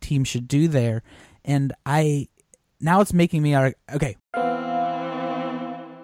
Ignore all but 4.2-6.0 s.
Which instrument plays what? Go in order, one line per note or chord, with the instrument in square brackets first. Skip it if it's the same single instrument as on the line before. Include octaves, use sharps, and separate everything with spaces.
[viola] E3 C4 [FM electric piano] B3 F5